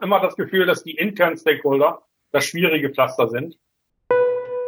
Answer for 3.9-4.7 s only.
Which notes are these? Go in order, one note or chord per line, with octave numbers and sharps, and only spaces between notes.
B4